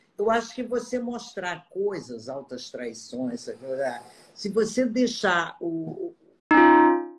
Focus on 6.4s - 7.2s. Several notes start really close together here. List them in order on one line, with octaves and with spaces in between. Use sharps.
D#4 C#4 F4